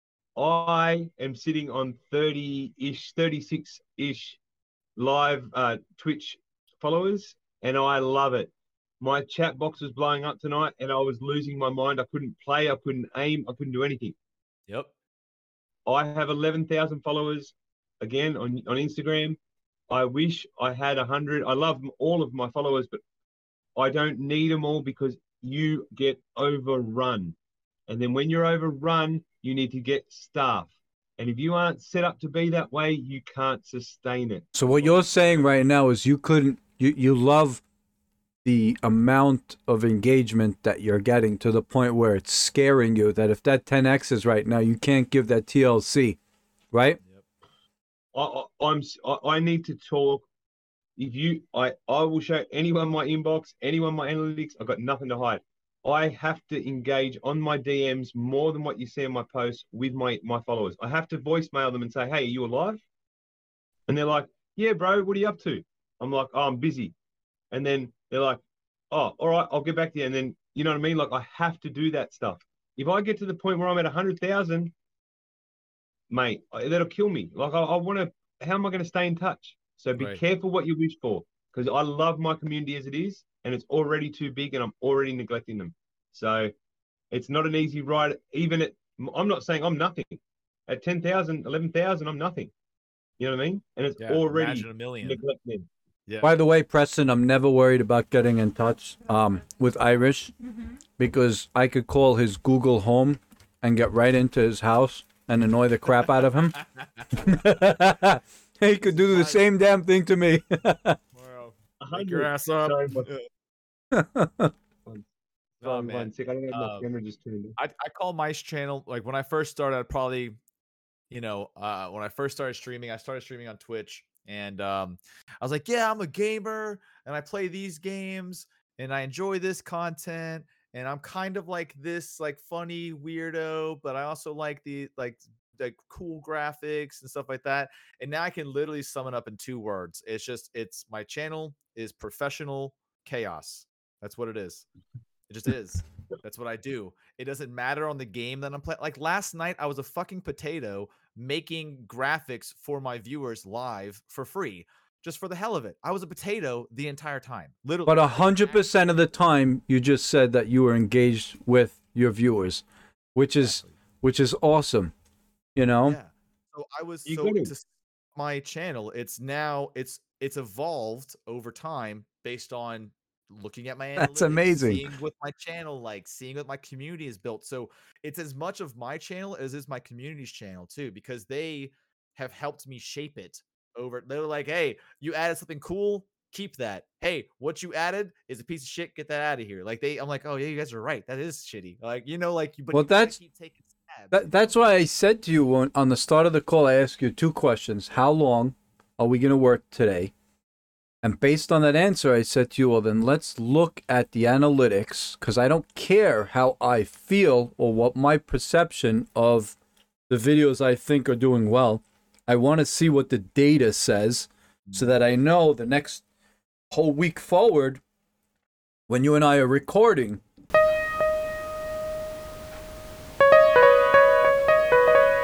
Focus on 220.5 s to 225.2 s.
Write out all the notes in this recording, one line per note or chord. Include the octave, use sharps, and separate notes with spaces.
D#5
D#5
C#5
D#5
B4
C#5
C#5
C#5
D#5
B4
D#5
C#5